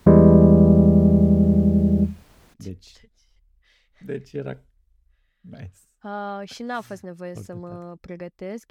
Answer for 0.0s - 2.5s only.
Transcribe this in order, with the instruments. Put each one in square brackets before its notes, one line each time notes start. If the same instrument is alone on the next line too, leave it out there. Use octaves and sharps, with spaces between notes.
[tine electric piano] E2 E3 G3 G#3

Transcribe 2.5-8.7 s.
Deci, deci era nice. Uh, și n-a fost nevoie să Foarte mă pregătesc.